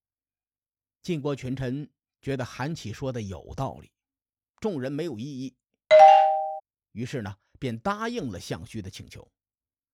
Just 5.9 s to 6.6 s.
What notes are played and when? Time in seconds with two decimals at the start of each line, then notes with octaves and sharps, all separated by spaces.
5.91 D#5
5.99 G5
6.08 G#5